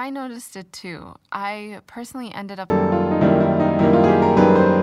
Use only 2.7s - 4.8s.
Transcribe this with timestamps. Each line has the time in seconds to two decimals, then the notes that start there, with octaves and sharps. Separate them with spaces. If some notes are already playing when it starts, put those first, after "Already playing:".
Already playing: F#2 D#3 G3 A#3 A4
2.92 F4
3.11 D#4
3.21 F#2 D#3 G3 A#3 E4
3.40 E4
3.60 D#4
3.79 F#2 D#3 G3 A#3 E4
3.93 F4
4.04 G#4
4.08 G4
4.22 A#4
4.36 F#2 D#3 G3 A#3 B4
4.56 C5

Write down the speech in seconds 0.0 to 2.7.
I noticed it too. I personally ended up